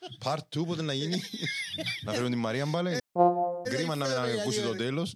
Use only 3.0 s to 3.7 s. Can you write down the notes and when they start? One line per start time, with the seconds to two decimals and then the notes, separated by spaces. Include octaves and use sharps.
3.17 F3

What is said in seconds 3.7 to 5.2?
Ε, Κρίμα να μην δεν ακούσει ξέρω, το τέλος.